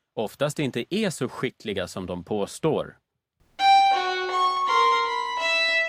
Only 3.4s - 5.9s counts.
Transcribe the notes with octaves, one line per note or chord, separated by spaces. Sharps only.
G5
F#4
C#6
A#4 C6
B5
E5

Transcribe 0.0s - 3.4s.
oftast inte är så skickliga som de påstår.